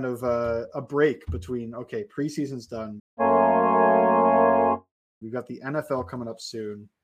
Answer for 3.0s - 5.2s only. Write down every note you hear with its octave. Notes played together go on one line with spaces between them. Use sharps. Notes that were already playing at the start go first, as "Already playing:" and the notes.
F#2 A3 A#3 C#5 G#5 C6